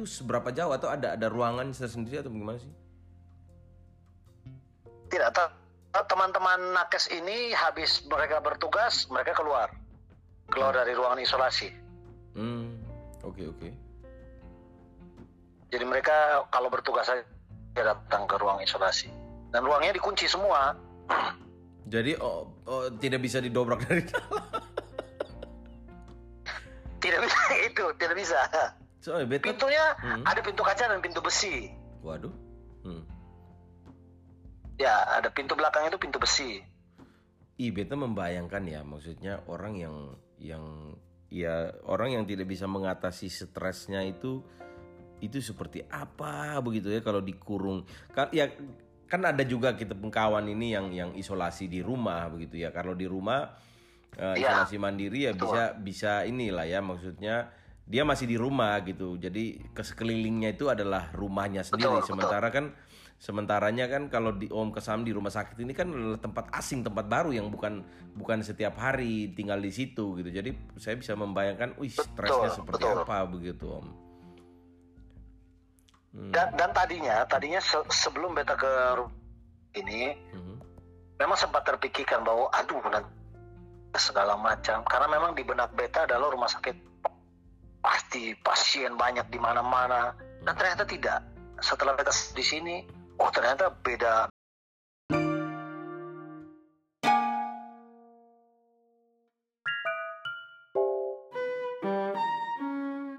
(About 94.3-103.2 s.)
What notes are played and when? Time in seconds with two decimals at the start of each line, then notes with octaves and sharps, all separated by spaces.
95.10 D#3 F4 D5 D7
97.03 A#3 D4 F#5 G#5
99.66 F6 G#6 A#6 B6 F7
99.85 E5 D#6 F#6 D7
100.25 F6 F#7
100.75 G4 C5 D5 E5 F5 G#5
101.34 B4
101.82 G3
102.18 A#5
102.58 C#4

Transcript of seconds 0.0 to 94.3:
seberapa jauh atau ada ada ruangan tersendiri atau bagaimana sih? Tidak, teman-teman nakes ini habis mereka bertugas, mereka keluar. Keluar dari ruangan isolasi. Hmm, oke okay, oke. Okay. Jadi mereka kalau bertugas saja datang ke ruang isolasi. Dan ruangnya dikunci semua. Jadi oh, oh, tidak bisa didobrak dari dalam. Tidak bisa itu, tidak bisa. So, beta... Pintunya hmm. ada pintu kaca dan pintu besi. Waduh. Hmm. Ya, ada pintu belakang itu pintu besi. Ih, beta membayangkan ya, maksudnya orang yang yang ya orang yang tidak bisa mengatasi stresnya itu itu seperti apa begitu ya kalau dikurung. Kan ya kan ada juga kita pengkawan ini yang yang isolasi di rumah begitu ya. Kalau di rumah uh, isolasi ya, mandiri ya betul. bisa bisa inilah ya maksudnya dia masih di rumah gitu jadi ke sekelilingnya itu adalah rumahnya sendiri betul, sementara betul. kan sementaranya kan kalau di Om Kesam di rumah sakit ini kan adalah tempat asing tempat baru yang bukan bukan setiap hari tinggal di situ gitu jadi saya bisa membayangkan wih stresnya seperti betul. apa begitu Om hmm. dan dan tadinya tadinya se sebelum beta ke ini hmm. memang sempat terpikirkan bahwa aduh nanti segala macam. Karena memang di benak beta adalah rumah sakit pasti pasien banyak di mana-mana. Dan ternyata tidak. Setelah beta di sini oh ternyata beda